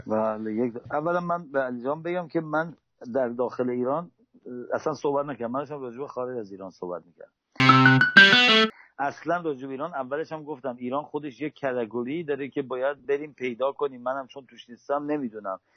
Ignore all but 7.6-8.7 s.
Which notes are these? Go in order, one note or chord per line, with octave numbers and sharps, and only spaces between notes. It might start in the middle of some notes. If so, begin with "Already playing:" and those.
Already playing: C3
E6
F#6
F#6
G3 G6
B3 F#6
A3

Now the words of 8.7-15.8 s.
اصلا راجع ایران اولش هم گفتم ایران خودش یک کتگوری داره که باید بریم پیدا کنیم. منم چون توش نیستم نمی‌دونم.